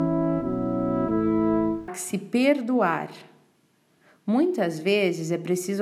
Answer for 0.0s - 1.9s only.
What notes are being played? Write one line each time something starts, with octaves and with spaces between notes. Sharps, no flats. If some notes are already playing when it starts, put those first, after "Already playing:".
Already playing: E3 C#4 E4
B2 F#3 C#4 E4
A2 E3 A3 E4